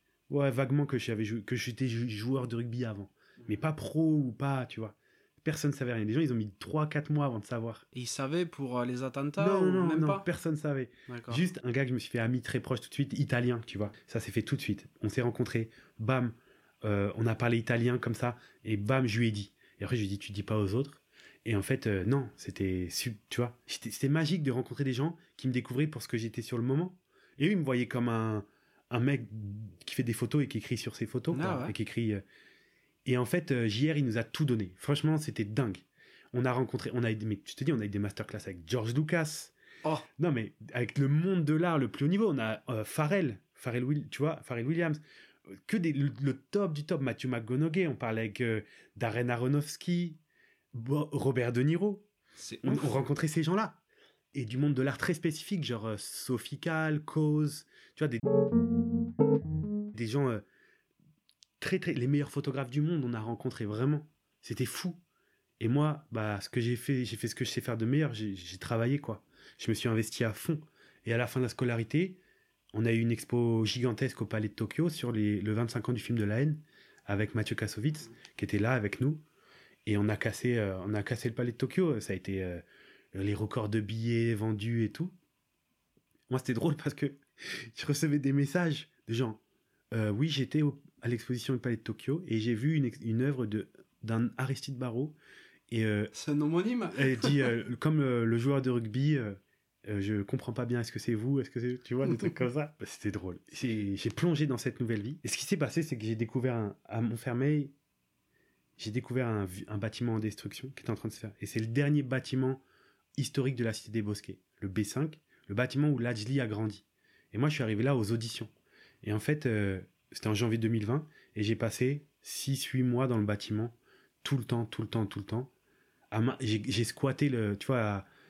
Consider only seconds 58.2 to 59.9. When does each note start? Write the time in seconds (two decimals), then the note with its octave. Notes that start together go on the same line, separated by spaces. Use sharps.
58.23 C#3 F#3 A#3 G#4 A4 C#5
58.51 F#2 F3 A3 A#3
59.19 D3 G#3 C4 A4 A#4
59.42 F2 D#3
59.63 G#3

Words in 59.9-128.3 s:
des gens euh, très, très, les meilleurs photographes du monde, on a rencontré vraiment. C'était fou. Et moi, bah, ce que j'ai fait, j'ai fait ce que je sais faire de meilleur, j'ai travaillé, quoi. Je me suis investi à fond. Et à la fin de la scolarité, on a eu une expo gigantesque au Palais de Tokyo sur le 25 ans du film de la haine avec Mathieu Kassovitz qui était là avec nous et on a cassé euh, on a cassé le Palais de Tokyo ça a été euh, les records de billets vendus et tout moi c'était drôle parce que je recevais des messages de gens Euh, oui j'étais à l'exposition du Palais de Tokyo et j'ai vu une, une œuvre de d'un Aristide Barrault. Et euh, C'est un homonyme. elle dit euh, comme euh, le joueur de rugby je comprends pas bien est-ce que c'est vous est-ce que c'est tu vois des trucs comme ça. Bah, c'était drôle. J'ai j'ai plongé dans cette nouvelle vie. Et ce qui s'est passé c'est que j'ai découvert un, à Montfermeil j'ai découvert un, bâtiment en destruction qui est en train de se faire. Et c'est le dernier bâtiment historique de la cité des Bosquets le B5 le bâtiment où Lajli a grandi. Et moi je suis arrivé là aux auditions. Et en fait euh, c'était en janvier 2020 et j'ai passé 6-8 mois dans le bâtiment tout le temps tout le temps tout le temps. J'ai squatté le tu vois